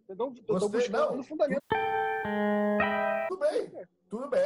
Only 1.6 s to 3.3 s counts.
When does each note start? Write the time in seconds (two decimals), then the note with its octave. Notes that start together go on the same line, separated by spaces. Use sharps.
1.72 A4 G5
2.25 G#3
2.80 D#5 E5 G5 B5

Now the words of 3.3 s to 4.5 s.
Tudo bem, tudo bem.